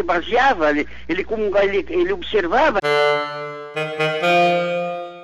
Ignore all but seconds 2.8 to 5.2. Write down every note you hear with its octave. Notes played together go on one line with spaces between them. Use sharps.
D3
D#3
D#3
F3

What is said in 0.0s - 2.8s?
baseava, ele, ele, ele, ele observava